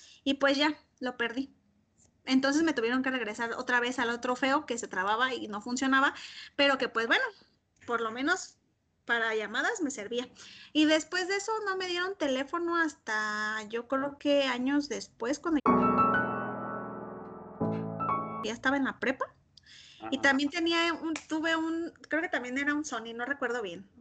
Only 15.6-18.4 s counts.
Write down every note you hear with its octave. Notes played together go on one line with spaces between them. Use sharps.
E1 E2 B2 F#3 A3 C#6
E6
E6
F#6
A1 A2 E3 A3
E6
C#6